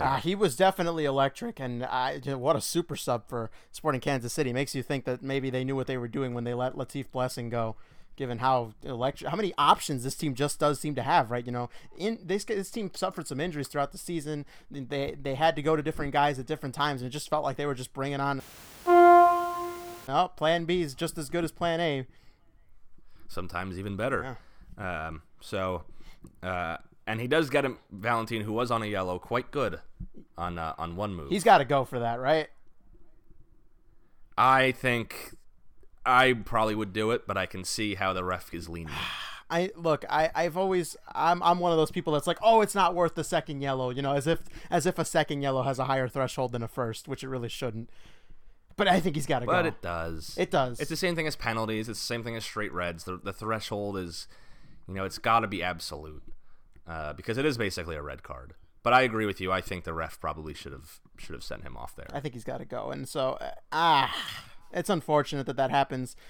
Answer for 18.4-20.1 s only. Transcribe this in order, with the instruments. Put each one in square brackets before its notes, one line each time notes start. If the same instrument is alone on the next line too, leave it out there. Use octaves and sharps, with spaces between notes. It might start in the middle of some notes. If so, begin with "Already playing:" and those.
[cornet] F4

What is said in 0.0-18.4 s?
Uh, he was definitely electric, and I, what a super sub for Sporting Kansas City. Makes you think that maybe they knew what they were doing when they let Latif Blessing go, given how electric, how many options this team just does seem to have, right? You know, in this this team suffered some injuries throughout the season. They they had to go to different guys at different times, and it just felt like they were just bringing on.